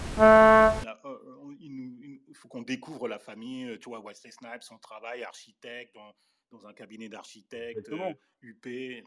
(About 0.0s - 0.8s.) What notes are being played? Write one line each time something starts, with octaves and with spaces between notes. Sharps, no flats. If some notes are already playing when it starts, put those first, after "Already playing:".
A3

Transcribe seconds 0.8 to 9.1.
a, on- il nous- il nous- faut qu'on découvre la famille. euh, Tu vois, Wesley Snipes, son travail, architecte dans, dans un cabinet d'architecte, Exactement. euh, UP,